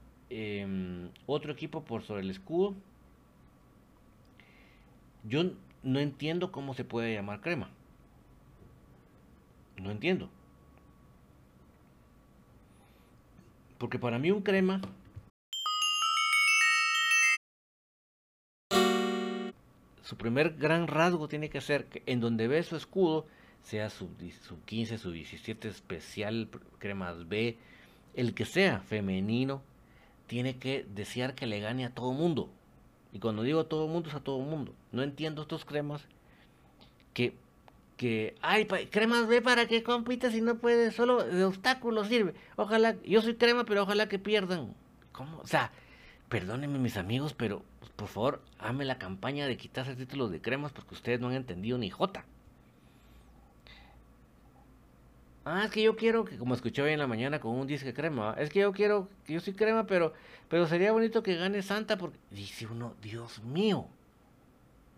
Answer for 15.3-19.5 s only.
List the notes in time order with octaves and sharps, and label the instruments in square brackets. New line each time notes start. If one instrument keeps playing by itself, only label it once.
[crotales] G7
D#6
F7
E6
C#7
C#7
E7
A#6
E7
G7
E7
C7
[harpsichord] G3 A#3 F#4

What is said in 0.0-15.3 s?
em, otro equipo por sobre el escudo, yo no entiendo cómo se puede llamar crema. No entiendo. Porque para mí un crema,